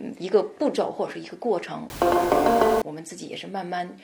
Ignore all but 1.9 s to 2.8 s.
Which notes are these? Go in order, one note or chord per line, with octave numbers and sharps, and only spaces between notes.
F3
F3
D3
A#3
A3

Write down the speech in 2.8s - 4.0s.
我们自己也是慢慢